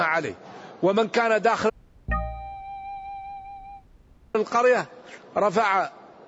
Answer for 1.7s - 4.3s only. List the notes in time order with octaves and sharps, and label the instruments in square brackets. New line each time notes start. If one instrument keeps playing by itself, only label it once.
[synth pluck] A#1 D#5 [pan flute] G5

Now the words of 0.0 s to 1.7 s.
عليه. ومن كان داخل